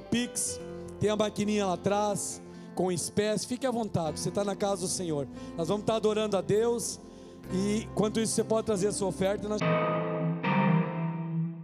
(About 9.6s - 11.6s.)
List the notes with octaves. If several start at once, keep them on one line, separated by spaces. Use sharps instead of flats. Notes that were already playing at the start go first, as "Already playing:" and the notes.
E3 C4 A4 B4 D#5
D3 F#3 G3 A#4 C5 A#5
E3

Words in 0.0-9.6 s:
Pix, tem a maquininha lá atrás com espécie, fique à vontade, você está na casa do Senhor. Nós vamos estar adorando a Deus. E enquanto isso, você pode trazer a sua oferta e nós